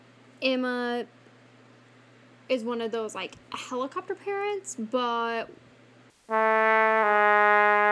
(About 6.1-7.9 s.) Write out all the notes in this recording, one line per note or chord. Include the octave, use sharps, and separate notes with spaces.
A3
G#3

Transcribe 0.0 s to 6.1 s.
Emma is one of those like helicopter parents, but